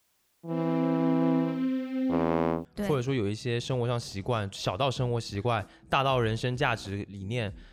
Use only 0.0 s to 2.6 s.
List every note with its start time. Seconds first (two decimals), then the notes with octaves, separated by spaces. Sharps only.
0.45 E3 C4
2.10 E2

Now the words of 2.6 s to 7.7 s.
或者说有一些生活上习惯，小到生活习惯，大到人生价值理念，